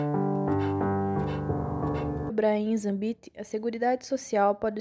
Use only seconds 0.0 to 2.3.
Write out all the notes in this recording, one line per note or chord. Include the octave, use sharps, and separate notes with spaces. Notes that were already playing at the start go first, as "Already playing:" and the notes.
Already playing: D3
G3
G2
G2
D2
E1
D2